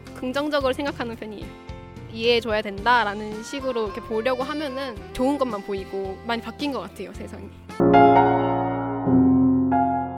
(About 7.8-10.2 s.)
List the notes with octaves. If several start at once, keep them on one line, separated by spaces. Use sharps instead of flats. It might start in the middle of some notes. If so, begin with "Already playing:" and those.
Already playing: A#1 A#2 G#3 C#4 F4
F5 G#5
F#5 A#5
F2 C3 F#3 C4
F5 G#5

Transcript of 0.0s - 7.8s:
긍정적으로 생각하는 편이에요. 이해해줘야 된다라는 식으로 이렇게 보려고 하면은 좋은 것만 보이고 많이 바뀐 것 같아요 세상이.